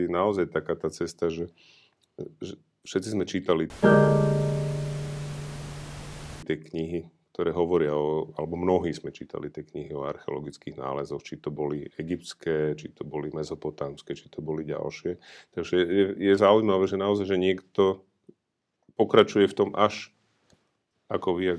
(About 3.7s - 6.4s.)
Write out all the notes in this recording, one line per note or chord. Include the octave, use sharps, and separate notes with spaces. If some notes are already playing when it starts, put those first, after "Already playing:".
D3 G#3 A#3 G4 A#4 G6